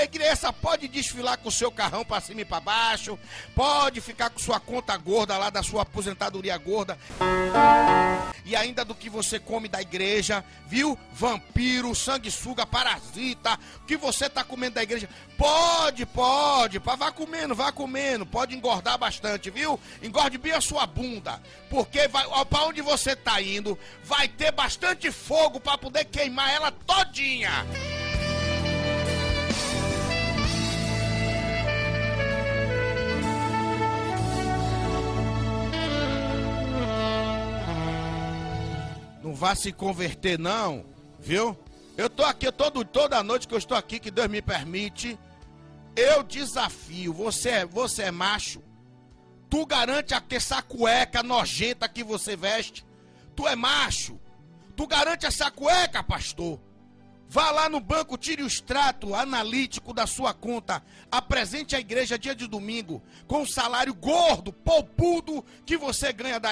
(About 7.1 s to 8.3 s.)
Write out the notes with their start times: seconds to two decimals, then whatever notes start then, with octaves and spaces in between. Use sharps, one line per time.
7.21 F#3
7.54 A#3 D4
7.87 F#3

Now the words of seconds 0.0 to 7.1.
essa. Pode desfilar com o seu carrão para cima e para baixo. Pode ficar com sua conta gorda lá da sua aposentadoria gorda.